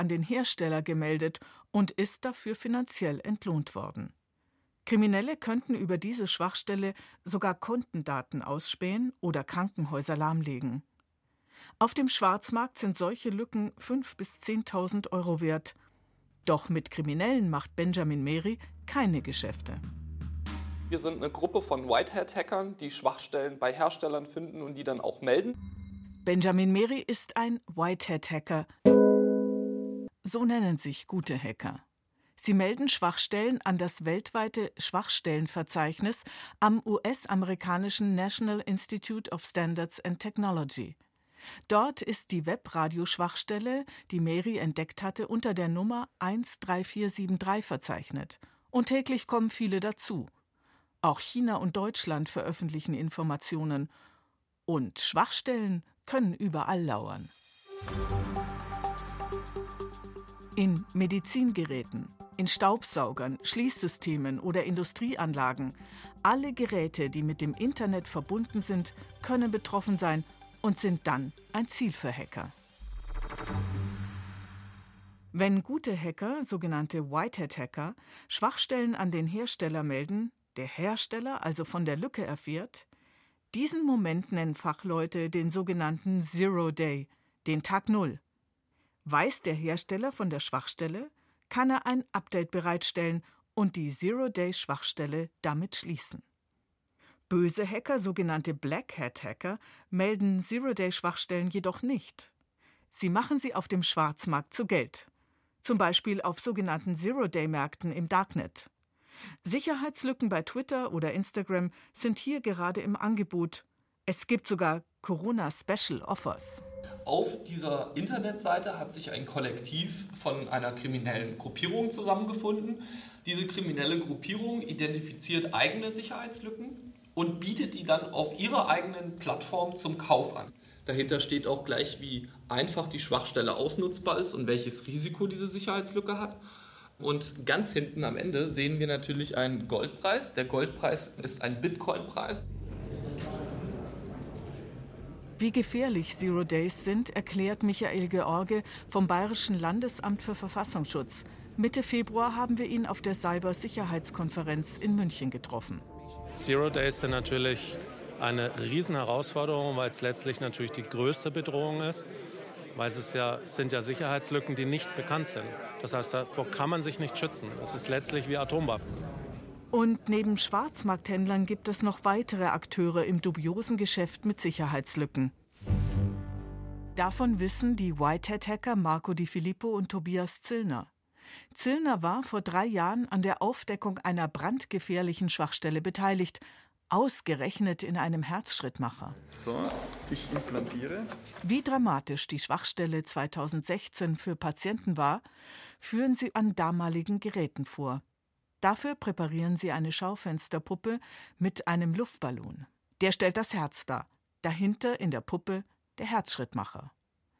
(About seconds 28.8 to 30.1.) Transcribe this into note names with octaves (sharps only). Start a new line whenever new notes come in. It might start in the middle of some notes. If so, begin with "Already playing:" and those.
G#3 C4 B4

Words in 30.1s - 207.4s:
so nennen sich gute Hacker. Sie melden Schwachstellen an das weltweite Schwachstellenverzeichnis am US-amerikanischen National Institute of Standards and Technology. Dort ist die Webradioschwachstelle, die Mary entdeckt hatte, unter der Nummer 13473 verzeichnet. Und täglich kommen viele dazu. Auch China und Deutschland veröffentlichen Informationen. Und Schwachstellen können überall lauern. In Medizingeräten, In Staubsaugern, Schließsystemen oder Industrieanlagen. Alle Geräte, die mit dem Internet verbunden sind, können betroffen sein und sind dann ein Ziel für Hacker. Wenn gute Hacker, sogenannte Whitehead-Hacker, Schwachstellen an den Hersteller melden, der Hersteller also von der Lücke erfährt, diesen Moment nennen Fachleute den sogenannten Zero Day, den Tag Null. Weiß der Hersteller von der Schwachstelle, kann er ein Update bereitstellen und die Zero-Day-Schwachstelle damit schließen. Böse Hacker, sogenannte Black Hat-Hacker, melden Zero-Day-Schwachstellen jedoch nicht. Sie machen sie auf dem Schwarzmarkt zu Geld, zum Beispiel auf sogenannten Zero-Day-Märkten im Darknet. Sicherheitslücken bei Twitter oder Instagram sind hier gerade im Angebot. Es gibt sogar Corona Special Offers. Auf dieser Internetseite hat sich ein Kollektiv von einer kriminellen Gruppierung zusammengefunden. Diese kriminelle Gruppierung identifiziert eigene Sicherheitslücken und bietet die dann auf ihrer eigenen Plattform zum Kauf an. Dahinter steht auch gleich, wie einfach die Schwachstelle ausnutzbar ist und welches Risiko diese Sicherheitslücke hat. Und ganz hinten am Ende sehen wir natürlich einen Goldpreis. Der Goldpreis ist ein Bitcoin-Preis. Wie gefährlich Zero Days sind, erklärt Michael George vom Bayerischen Landesamt für Verfassungsschutz. Mitte Februar haben wir ihn auf der Cybersicherheitskonferenz in München getroffen. Zero Days sind natürlich eine Riesenherausforderung, weil es letztlich natürlich die größte Bedrohung ist, weil es ja, sind ja Sicherheitslücken, die nicht bekannt sind. Das heißt, davor kann man sich nicht schützen. Es ist letztlich wie Atomwaffen. Und neben Schwarzmarkthändlern gibt es noch weitere Akteure im dubiosen Geschäft mit Sicherheitslücken. Davon wissen die Whitehead-Hacker Marco Di Filippo und Tobias Zillner. Zillner war vor drei Jahren an der Aufdeckung einer brandgefährlichen Schwachstelle beteiligt, ausgerechnet in einem Herzschrittmacher. So, ich implantiere. Wie dramatisch die Schwachstelle 2016 für Patienten war, führen sie an damaligen Geräten vor. Dafür präparieren sie eine Schaufensterpuppe mit einem Luftballon. Der stellt das Herz dar. Dahinter in der Puppe der Herzschrittmacher.